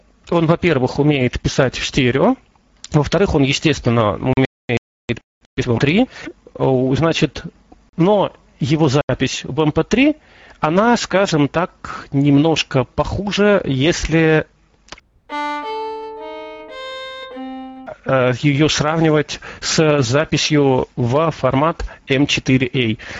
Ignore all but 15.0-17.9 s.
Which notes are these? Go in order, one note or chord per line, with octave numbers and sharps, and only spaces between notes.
D4
A4
D#4
C5
C4